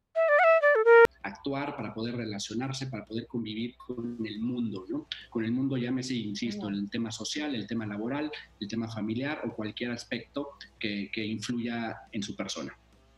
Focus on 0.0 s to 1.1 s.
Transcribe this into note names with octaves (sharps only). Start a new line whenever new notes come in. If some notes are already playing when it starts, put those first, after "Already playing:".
E5
D5
F#5
E5
D5
A4
A#4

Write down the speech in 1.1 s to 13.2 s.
actuar, para poder relacionarse, para poder convivir con el mundo, ¿no? Con el mundo, llámese, insisto, el tema social, el tema laboral, el tema familiar o cualquier aspecto que, que influya en su persona.